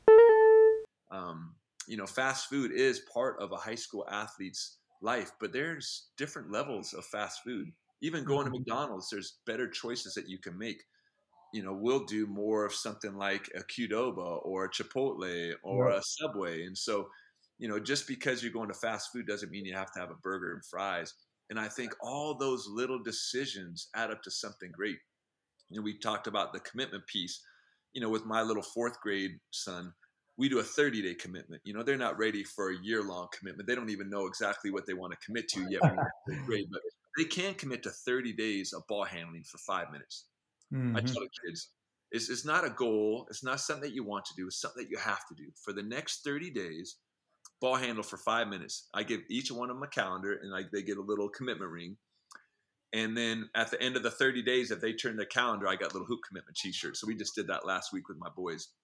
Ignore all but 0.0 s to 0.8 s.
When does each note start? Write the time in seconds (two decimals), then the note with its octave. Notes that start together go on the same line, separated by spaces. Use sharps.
0.08 A4
0.18 A#4
0.29 A4